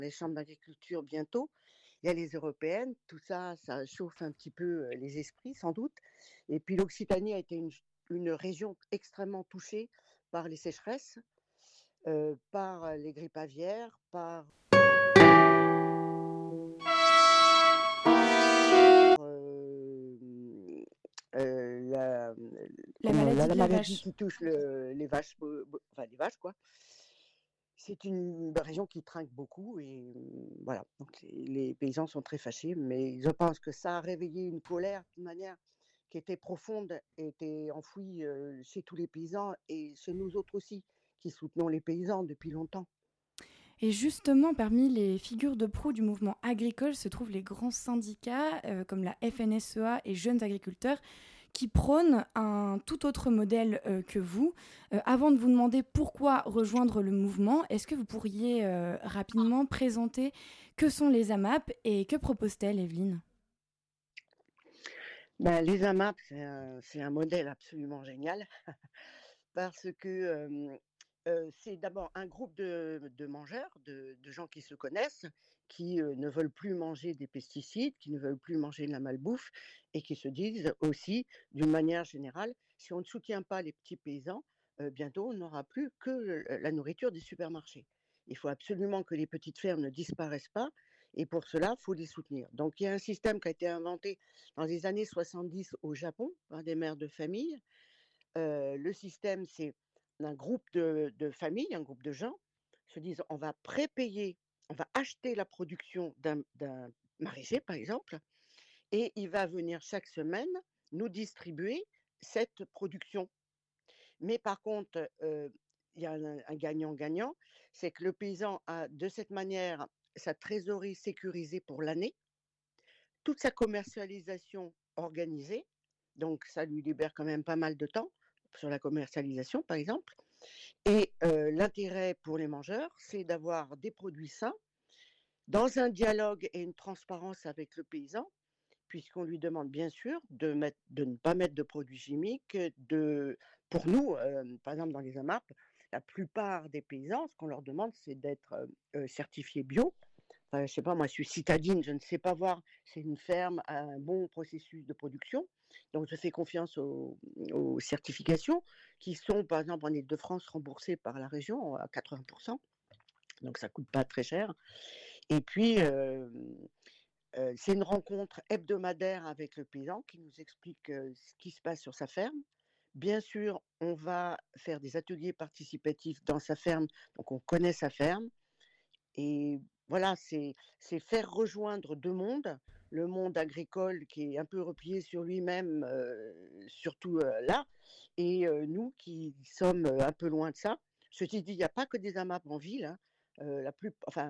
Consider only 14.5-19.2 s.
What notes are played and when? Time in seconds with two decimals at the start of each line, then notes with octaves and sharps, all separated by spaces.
14.73 C#5
15.16 E3 G4
16.86 E4 E5 C#6
18.05 A#3 B3 E4 G4
18.69 F#4 F5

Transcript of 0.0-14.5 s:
les chambres d'agriculture bientôt. Il y a les européennes, tout ça, ça chauffe un petit peu les esprits sans doute. Et puis l'Occitanie a été une région extrêmement touchée par les sécheresses. Euh, par les grippes aviaires, par